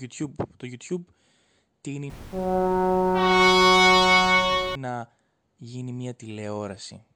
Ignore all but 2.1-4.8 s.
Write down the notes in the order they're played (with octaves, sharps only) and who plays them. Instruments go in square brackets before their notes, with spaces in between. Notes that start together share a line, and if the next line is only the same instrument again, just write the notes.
[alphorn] F#3
[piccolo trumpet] F#4